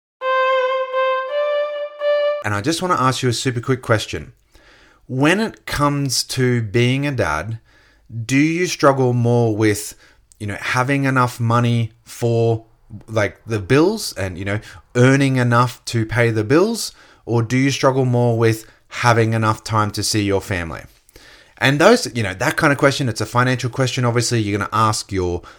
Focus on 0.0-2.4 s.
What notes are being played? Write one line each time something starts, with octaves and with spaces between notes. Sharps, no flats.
C5
C5
D5
D5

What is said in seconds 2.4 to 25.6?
And I just want to ask you a super quick question when it comes to being a dad, do you struggle more with, you know, having enough money for like the bills and, you know, earning enough to pay the bills? Or do you struggle more with having enough time to see your family? And those, you know, that kind of question, it's a financial question. Obviously, you're going to ask your